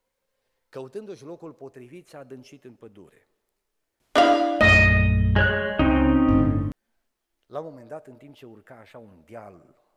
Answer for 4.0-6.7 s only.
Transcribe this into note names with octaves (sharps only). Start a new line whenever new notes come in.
D4 E4 F5
A#1 F#2 A3 D#5
G#3 C#5 F#6
C#2 C4 C#4 D#4
G1 A2 D3